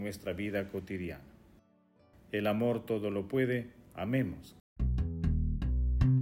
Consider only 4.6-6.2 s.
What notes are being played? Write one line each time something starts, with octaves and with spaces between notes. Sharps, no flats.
B1
E2
D#1
B1
C3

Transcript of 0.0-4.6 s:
nuestra vida cotidiana. El amor todo lo puede, amemos